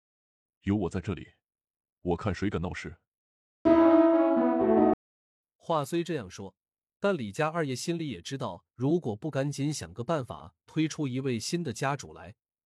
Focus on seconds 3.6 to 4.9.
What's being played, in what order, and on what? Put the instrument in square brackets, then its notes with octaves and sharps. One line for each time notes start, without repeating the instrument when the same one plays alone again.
[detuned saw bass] D#4 [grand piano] E4
[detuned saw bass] C#4
D#4
C#4
B3
[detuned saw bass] A3 [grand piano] F#4
[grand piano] D#4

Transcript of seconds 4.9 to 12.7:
话虽这样说，但李家二爷心里也知道，如果不赶紧想个办法推出一位新的家主来